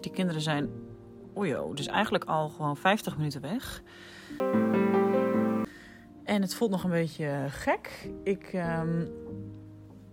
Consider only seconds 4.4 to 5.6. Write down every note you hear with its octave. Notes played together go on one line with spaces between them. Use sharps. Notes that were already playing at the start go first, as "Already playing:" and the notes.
Already playing: G3 C4 G4
A2
G3
G4
C4
A2